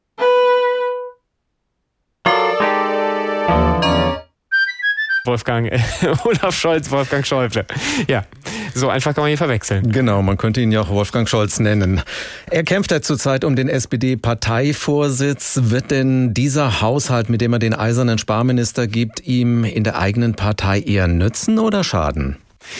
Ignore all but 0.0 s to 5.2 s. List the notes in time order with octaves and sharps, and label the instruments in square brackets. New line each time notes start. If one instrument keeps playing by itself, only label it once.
[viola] B4
[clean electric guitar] F#3 F4 [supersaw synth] A4 D5 [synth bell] A#4 D6
[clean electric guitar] G#3 D#4 G4
[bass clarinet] D#2 [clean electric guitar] D3 E3 F3
[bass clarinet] E2 [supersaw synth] C#4 D5 [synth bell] D#5 A#5 C#6
[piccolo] G6
B6
G#6
A6
G6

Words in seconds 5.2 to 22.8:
Wolfgang äh, Olaf Scholz, Wolfgang Schäuble. Ja, so einfach kann man ihn verwechseln. Genau, man könnte ihn ja auch Wolfgang Scholz nennen. Er kämpft ja zurzeit um den SPD-Parteivorsitz. Wird denn dieser Haushalt, mit dem er den eisernen Sparminister gibt, ihm in der eigenen Partei eher nützen? oder schaden?